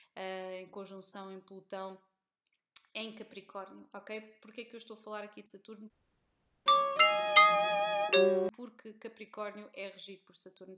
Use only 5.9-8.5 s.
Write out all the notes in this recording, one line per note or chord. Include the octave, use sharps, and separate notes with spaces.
C#5 D6
D#5 G#5 E6 C7 F7
D#6 C7 G7
G3 F#4 G4 C#5